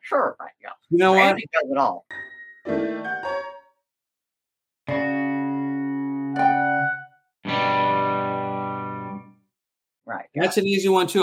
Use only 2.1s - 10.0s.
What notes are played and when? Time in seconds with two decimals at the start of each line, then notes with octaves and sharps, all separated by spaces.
2.11 A#6
2.65 D#3 A3 A#3 E4 D5
3.04 F#5 G6
3.23 C#5 A#5
4.88 C#3 F#4 D5
6.36 D5 F#5 G5
7.45 G2 B2 G3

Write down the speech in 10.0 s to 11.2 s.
Right. Yeah. That's an easy one too.